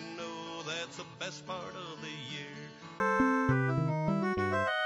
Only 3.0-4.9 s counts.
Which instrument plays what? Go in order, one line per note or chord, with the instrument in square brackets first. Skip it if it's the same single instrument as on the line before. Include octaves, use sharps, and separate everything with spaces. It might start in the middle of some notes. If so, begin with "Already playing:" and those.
Already playing: [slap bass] G3 [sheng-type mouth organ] A4 C5
[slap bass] C4
[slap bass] C3 [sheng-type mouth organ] G4 B4
[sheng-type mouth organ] E4
[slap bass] D#3
[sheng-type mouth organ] D#4
[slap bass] G3 [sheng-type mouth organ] E4
[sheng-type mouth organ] F#4
[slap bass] G2 [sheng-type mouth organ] F#4
[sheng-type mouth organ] C5 E5
D#5 F#5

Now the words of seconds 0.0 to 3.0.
know, that's the best part of the year.